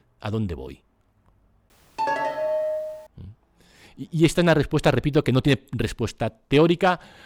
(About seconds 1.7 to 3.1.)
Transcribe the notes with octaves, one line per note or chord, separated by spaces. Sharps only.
A5
C#5
E5
D#5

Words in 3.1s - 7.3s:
Y esta es una respuesta, repito, que no tiene respuesta teórica,